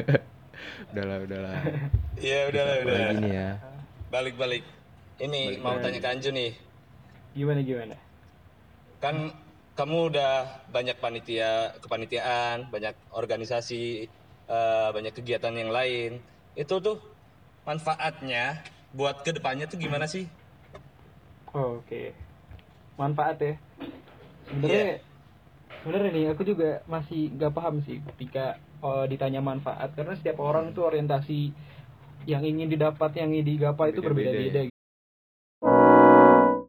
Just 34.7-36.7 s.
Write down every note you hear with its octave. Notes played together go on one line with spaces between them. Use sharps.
B1 B2 A#3 C#4 D#4 B4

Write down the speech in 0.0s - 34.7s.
udahlah, udahlah. Iya, udah lah, udah. Lagi nih ya. Balik-balik. Ini Balik mau tanya ke Anju nih. gimana gimana Kan kamu udah banyak panitia kepanitiaan, banyak organisasi, eh, banyak kegiatan yang lain. Itu tuh manfaatnya buat ke depannya tuh gimana sih? Oh, oke. Manfaat ya. Sebenarnya sebenarnya nih aku juga masih nggak paham sih ketika oh, ditanya manfaat. Karena setiap orang tuh orientasi yang ingin didapat yang ingin digapai itu Beda-beda berbeda-beda ya.